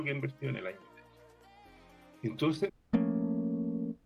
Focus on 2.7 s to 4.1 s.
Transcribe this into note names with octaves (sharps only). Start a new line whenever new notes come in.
F3 A3 A#3 C#4